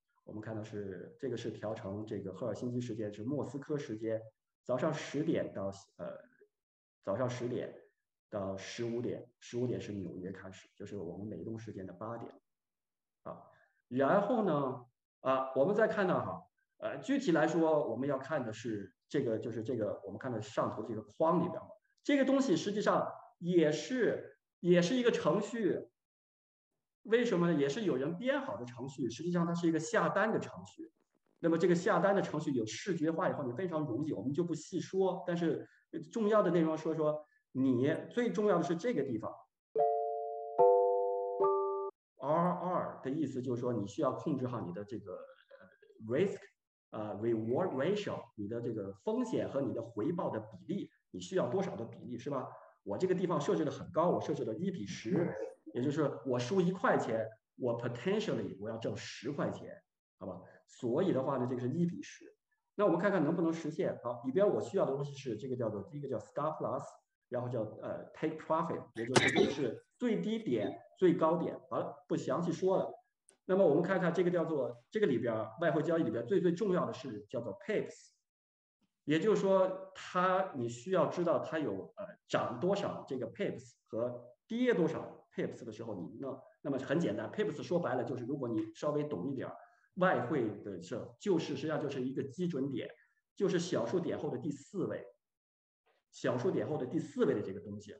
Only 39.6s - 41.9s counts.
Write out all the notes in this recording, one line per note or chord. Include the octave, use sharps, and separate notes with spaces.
A4 D5 F5
G4 B4 F5 A5
G4 D5 A5 D6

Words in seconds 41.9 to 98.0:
，RR 的意思就是说，你需要控制好你的这个 risk。呃，reward ratio，你的这个风险和你的回报的比例，你需要多少的比例是吧？我这个地方设置的很高，我设置了一比十，也就是我输一块钱，我 potentially 我要挣十块钱，好吧？所以的话呢，这个是一比十。那我们看看能不能实现。好，里边我需要的东西是这个叫做第一个叫 stop loss，然后叫呃 take profit，也就是这个是最低点、最高点。好了，不详细说了。那么我们看看这个叫做这个里边外汇交易里边最最重要的是叫做 pips，也就是说它你需要知道它有呃涨多少这个 pips 和跌多少 pips 的时候，你那那么很简单，pips 说白了就是如果你稍微懂一点 外汇的时候，就是实际上就是一个基准点，就是小数点后的第四位，小数点后的第四位的这个东西。